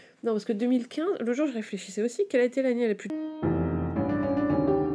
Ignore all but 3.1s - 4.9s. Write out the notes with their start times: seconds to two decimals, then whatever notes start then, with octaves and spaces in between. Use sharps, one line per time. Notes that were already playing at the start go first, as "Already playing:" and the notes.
Already playing: D#4
3.42 F1 E2 C3 E3
3.96 A1 G2 E3 C#4
4.09 D4
4.23 C#4
4.37 D4
4.50 D2 C3 D#3 C#4
4.68 G4